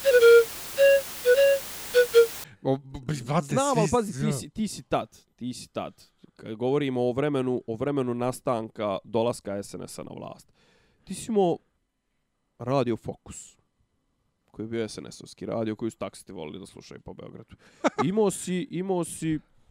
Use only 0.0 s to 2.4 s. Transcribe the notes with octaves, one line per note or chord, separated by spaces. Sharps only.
C#5
B4
A#4
C#5
B4
C#5
B4
A#4